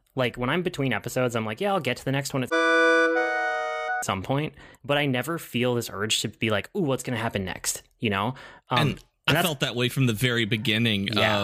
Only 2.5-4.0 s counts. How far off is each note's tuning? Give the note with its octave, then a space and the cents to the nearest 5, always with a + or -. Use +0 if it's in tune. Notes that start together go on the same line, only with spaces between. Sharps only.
E4 +0 B4 +0 D6 +0
A#4 +0 D#5 +0 F#5 +0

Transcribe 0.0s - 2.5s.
Like when I'm between episodes, I'm like, yeah, I'll get to the next one at